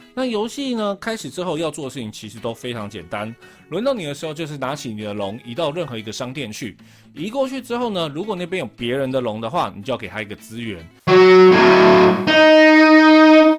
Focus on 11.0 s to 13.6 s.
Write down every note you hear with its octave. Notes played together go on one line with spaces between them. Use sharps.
F#3
A2 F#3
D#4